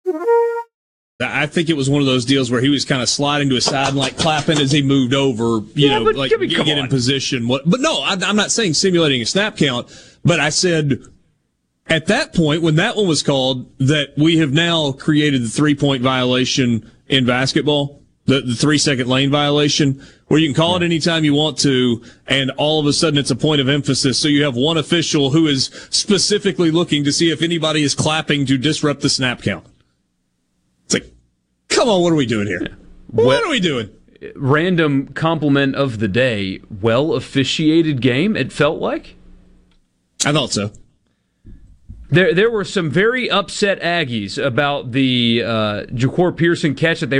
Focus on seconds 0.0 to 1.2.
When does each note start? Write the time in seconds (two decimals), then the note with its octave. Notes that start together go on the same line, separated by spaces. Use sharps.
0.06 F#4
0.12 D#4
0.19 F4
0.25 A#4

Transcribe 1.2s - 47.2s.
I think it was one of those deals where he was kind of sliding to his side and like clapping as he moved over, you Yeah, know, like me- get, get in position. What? But no, I, I'm not saying simulating a snap count. But I said at that point when that one was called that we have now created the three point violation in basketball, the, the three second lane violation, where you can call it anytime you want to, and all of a sudden it's a point of emphasis. So you have one official who is specifically looking to see if anybody is clapping to disrupt the snap count. It's like, come on, what are we doing here? What are we doing? Random compliment of the day: well officiated game. It felt like. I thought so. There, there were some very upset Aggies about the uh, Jahcour Pearson catch that they